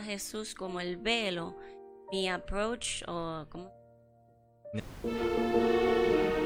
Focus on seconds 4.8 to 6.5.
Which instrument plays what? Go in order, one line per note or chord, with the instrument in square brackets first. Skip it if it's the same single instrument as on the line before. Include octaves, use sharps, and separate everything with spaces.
[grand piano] A#3 [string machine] A4
[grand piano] F4
A#3
[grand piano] A#3 [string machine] F#4
[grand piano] F4
A#3
[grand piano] F#3 [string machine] D#4
[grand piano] F#3